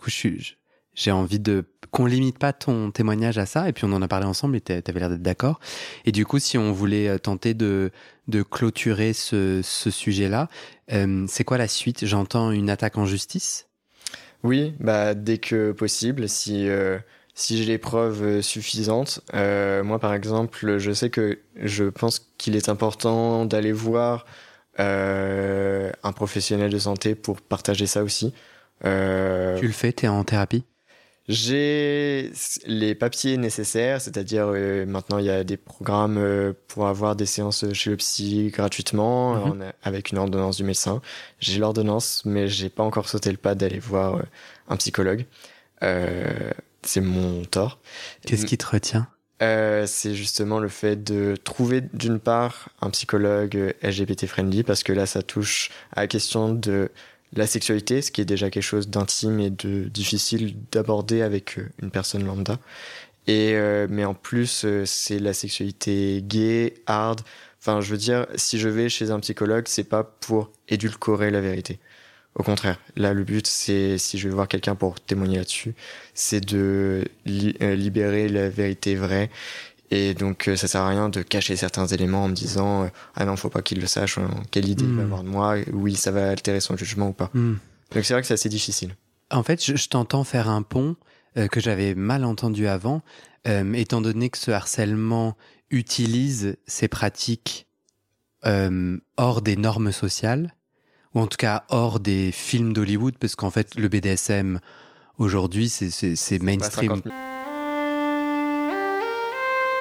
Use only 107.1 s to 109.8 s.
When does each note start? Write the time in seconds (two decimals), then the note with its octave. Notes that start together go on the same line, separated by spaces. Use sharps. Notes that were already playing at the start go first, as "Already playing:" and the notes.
Already playing: C4
107.45 D4
108.70 G4
109.01 A#4
109.32 C5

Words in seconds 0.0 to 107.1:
coup, j'ai envie de qu'on limite pas ton témoignage à ça et puis on en a parlé ensemble et t'a- t'avais l'air d'être d'accord. Et du coup, si on voulait euh, tenter de de clôturer ce ce sujet-là, euh, c'est quoi la suite? J'entends une attaque en justice? Oui, bah dès que possible, si euh, si j'ai les preuves euh, suffisantes. Euh, moi, par exemple, je sais que je pense qu'il est important d'aller voir euh, un professionnel de santé pour partager ça aussi. Euh, Tu le fais T'es en thérapie? j'ai les papiers nécessaires, c'est-à-dire euh, maintenant il y a des programmes euh, pour avoir des séances chez le psy gratuitement Mhm. en- avec une ordonnance du médecin. J'ai l'ordonnance, mais j'ai pas encore sauté le pas d'aller voir un psychologue. Euh, c'est mon tort. Qu'est-ce qui te retient? Euh, c'est justement le fait de trouver d'une part un psychologue LGBT friendly parce que là ça touche à la question de la sexualité, ce qui est déjà quelque chose d'intime et de difficile d'aborder avec euh, une personne lambda. Et euh, mais en plus c'est la sexualité gay, hard. Enfin, je veux dire, si je vais chez un psychologue, c'est pas pour édulcorer la vérité. Au contraire, là le but c'est si je vais voir quelqu'un pour témoigner là-dessus, c'est de euh, libérer la vérité vraie et donc euh, ça sert à rien de cacher certains éléments en me disant euh, ah non faut pas qu'il le sache, quelle idée il va hmm. avoir de moi, oui ça va altérer son jugement ou pas. Hmm. Donc c'est vrai que c'est assez difficile. En fait, je, t'entends faire un pont que j'avais mal entendu avant, étant donné que ce harcèlement utilise ces pratiques hors des normes sociales ou en tout cas hors des films d'Hollywood, parce qu'en fait, le BDSM, aujourd'hui, c'est, c'est, c'est mainstream. Pas